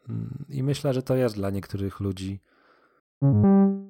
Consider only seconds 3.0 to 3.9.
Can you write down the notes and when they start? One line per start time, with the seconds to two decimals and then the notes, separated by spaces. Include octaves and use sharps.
3.22 C#3
3.33 G#2
3.44 G3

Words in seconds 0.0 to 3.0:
I myślę, że to jest dla niektórych ludzi